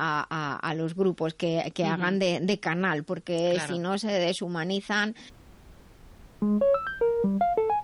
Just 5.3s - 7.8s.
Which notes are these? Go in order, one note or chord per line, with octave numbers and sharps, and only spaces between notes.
G#3
C#5
E6
G6
A#4
G3
F5
A4
G#5